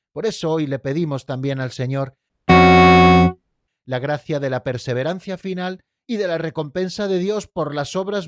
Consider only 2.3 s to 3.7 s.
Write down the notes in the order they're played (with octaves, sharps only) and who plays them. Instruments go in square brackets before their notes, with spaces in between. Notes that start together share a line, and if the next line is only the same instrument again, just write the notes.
[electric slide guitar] F2 C#4 [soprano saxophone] F#4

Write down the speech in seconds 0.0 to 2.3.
Por eso hoy le pedimos también al Señor